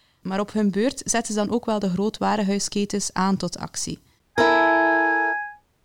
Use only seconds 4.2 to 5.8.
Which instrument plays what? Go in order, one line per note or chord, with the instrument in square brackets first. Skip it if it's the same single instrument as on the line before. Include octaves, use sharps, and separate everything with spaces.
[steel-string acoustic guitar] E4 A4 A#4 [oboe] G#5